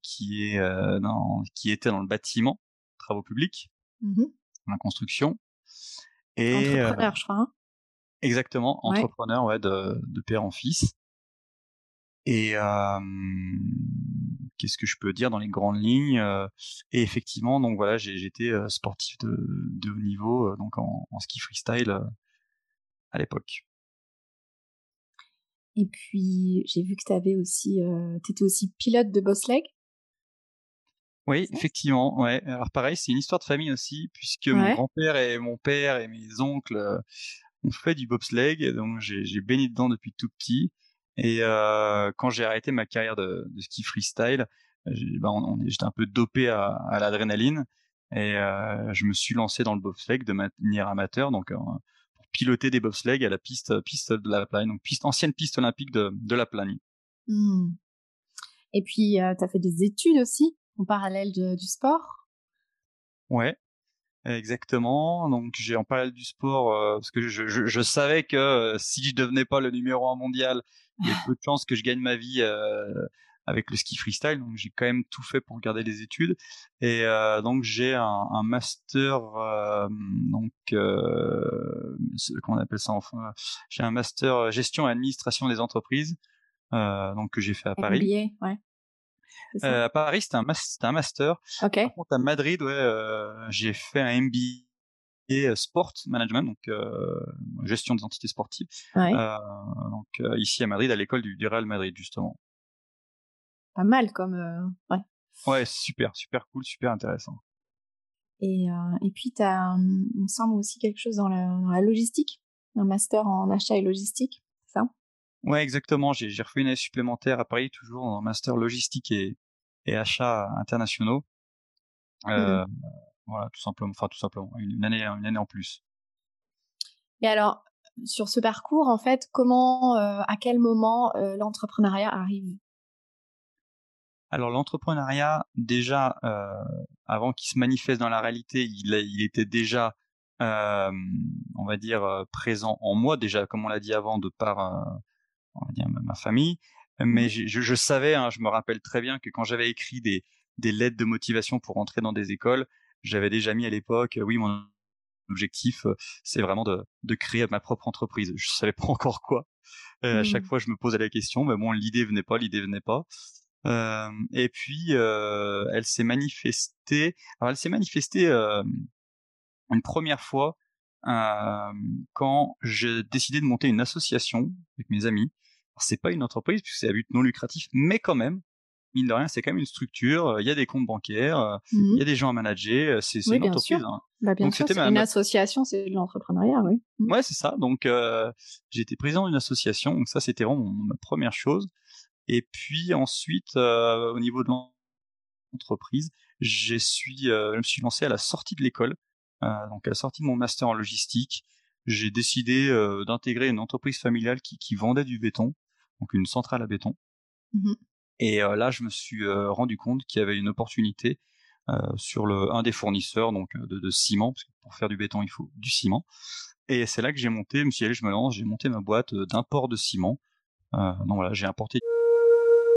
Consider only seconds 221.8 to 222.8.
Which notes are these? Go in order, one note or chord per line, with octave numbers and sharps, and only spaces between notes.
A#4